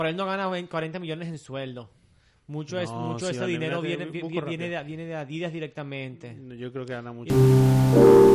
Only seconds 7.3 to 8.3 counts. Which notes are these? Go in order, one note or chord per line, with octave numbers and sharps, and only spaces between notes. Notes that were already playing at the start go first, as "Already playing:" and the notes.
Already playing: C3 G3 D4
G3 A#3 D4 F4 A#4